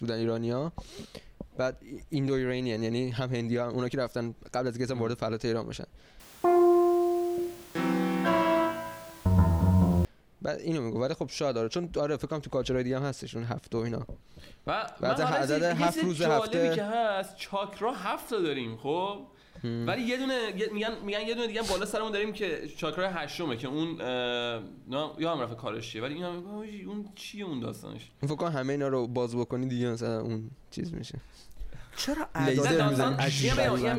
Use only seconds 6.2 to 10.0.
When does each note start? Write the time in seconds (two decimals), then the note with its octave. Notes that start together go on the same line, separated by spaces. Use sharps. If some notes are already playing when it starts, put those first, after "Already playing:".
6.44 F4
7.75 E3 F#3 C4
8.25 A#1 E4 C#5 G6
9.26 F#2
9.38 E2
9.62 F#2
9.81 F2